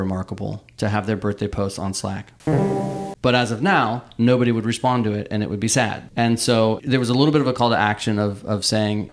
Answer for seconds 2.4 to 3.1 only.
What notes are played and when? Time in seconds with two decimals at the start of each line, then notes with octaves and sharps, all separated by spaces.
2.47 D#3
2.53 C#3
2.58 G3